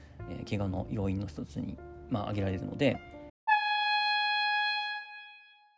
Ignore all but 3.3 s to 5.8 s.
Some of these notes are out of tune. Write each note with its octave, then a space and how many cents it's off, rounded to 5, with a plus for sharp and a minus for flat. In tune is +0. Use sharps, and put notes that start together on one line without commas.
G#5 +10